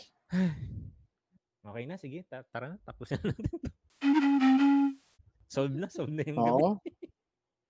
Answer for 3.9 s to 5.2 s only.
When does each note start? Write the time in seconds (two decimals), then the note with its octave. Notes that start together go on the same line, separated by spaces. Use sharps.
4.02 C#4
4.14 D#4
4.21 C#4
4.40 C4
4.59 C#4